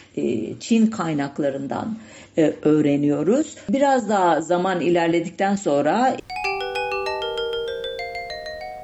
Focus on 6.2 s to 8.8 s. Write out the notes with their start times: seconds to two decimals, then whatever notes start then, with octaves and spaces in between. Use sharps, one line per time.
6.30 F#5
6.36 G#5
6.44 G4 G5
6.61 B4
6.75 B4 G#5
6.92 G4
7.06 D#5 A5
7.22 A#4
7.38 A#4
7.53 A#4
7.68 C5
7.84 C5
7.99 F5
8.15 F5
8.30 D#5
8.46 D#5
8.61 F#5